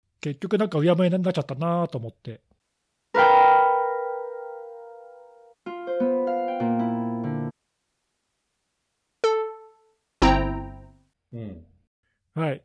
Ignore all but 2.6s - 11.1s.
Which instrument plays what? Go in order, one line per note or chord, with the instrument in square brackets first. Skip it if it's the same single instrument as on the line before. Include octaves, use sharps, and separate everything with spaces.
[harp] A#4 B4 F5 G5
F4
C5
B3
F5
G5
A#2
E4
D3
[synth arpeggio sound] A4
G1 C4 E4 G5 A#5